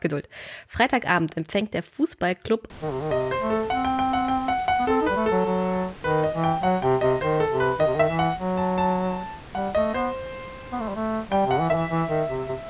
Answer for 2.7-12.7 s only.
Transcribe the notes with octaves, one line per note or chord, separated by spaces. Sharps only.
D#3
C3
D#3
C3 D#5
C5
A3
A4
C4 F#5
G5
G5
F#5
G5
F#5
F#5
B3
C4 A4
D#4
G3 B4
A3
A4
F#3
F#3
D#3 B4
D#5
E3
G5
F#3 F#5
C3 G5
C3 D#5
D#3 C5
A4
C3
B4
D#3 D#5
C3
D#3 E5
E3
F#5
F#3
A5
A5
G3 F#5
A3 D#5
B3 C5
B3
A3
G3
A3
G3 G5
C3 F#5
E3
D#3 E3 E5
E3
D#3
C3
C3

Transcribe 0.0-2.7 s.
Geduld. Freitagabend empfängt der Fußballclub